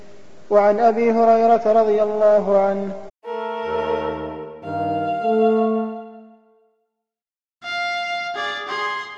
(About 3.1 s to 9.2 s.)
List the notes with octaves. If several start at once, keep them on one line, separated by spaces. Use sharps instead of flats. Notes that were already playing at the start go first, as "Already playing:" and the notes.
A3 A#4
D#2
G2 D#3 F5
A3
F5
G#4 D5
G#4 C6